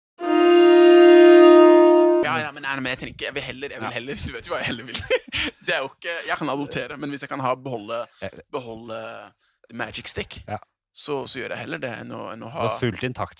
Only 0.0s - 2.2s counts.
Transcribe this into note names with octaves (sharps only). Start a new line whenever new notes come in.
D#4 F4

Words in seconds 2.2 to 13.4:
ja, ja, men, nei, men jeg ikke Jeg vil heller, jeg vil heller Du vet jo hva jeg heller vil. Det er jo ikke Jeg kan adoptere, men hvis jeg kan ha beholde, beholde magic stick, Ja. Så, så gjør jeg heller det enn å, enn å Det ha er fullt intakt,